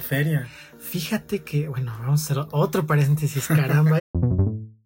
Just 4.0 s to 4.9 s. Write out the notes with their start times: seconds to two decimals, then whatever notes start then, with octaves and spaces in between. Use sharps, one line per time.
4.15 F2
4.23 B2
4.31 F#2
4.39 G2
4.47 A2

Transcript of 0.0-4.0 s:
feria. Fíjate que, bueno, vamos a hacer otro paréntesis, caramba,